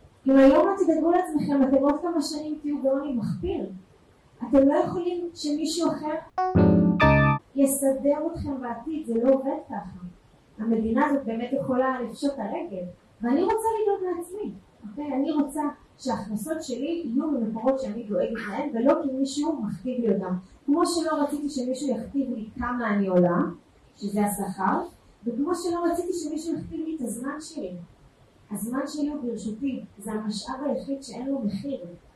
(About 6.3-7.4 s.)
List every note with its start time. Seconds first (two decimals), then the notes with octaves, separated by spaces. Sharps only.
6.38 F#4
6.55 F2 G#2 F#3 D4
7.00 C#2 C#3 D#4 A5 D6 D#6